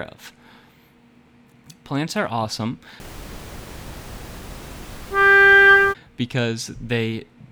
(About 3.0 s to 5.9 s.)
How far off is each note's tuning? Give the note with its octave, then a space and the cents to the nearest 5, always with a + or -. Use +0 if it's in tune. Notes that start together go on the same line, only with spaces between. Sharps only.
G4 +15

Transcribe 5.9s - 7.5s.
because they